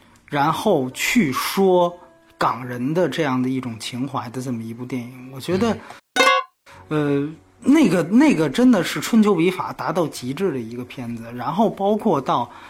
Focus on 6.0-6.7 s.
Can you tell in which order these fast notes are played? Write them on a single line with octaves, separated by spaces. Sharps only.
F#5 C5 C6 C#5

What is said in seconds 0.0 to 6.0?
然后去说港人的这样的一种情怀的这么一部电影，我觉得，